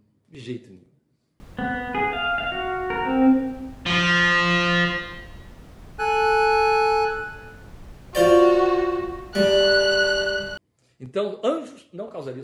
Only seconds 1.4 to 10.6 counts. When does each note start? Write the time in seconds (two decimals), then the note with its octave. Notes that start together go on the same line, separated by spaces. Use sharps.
1.59 B3
1.95 G#4
2.13 F5
2.38 F5
2.52 F#4
2.90 A#4
3.05 C4
3.86 F3 F4
5.99 A4 G#5 F#6
8.15 F4 F#4 C5 D5
9.35 G3 F#6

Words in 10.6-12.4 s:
Então, anjos não causaria